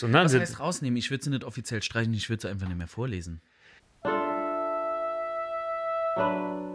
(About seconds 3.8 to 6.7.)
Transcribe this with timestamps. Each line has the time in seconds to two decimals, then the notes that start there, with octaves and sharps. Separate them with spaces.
4.05 D4 F4 A4 E5
6.16 F#3 D4 B4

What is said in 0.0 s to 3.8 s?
Und dann Was heißt rausnehmen? Ich würde sie nicht offiziell streichen, ich würde sie einfach nicht mehr vorlesen.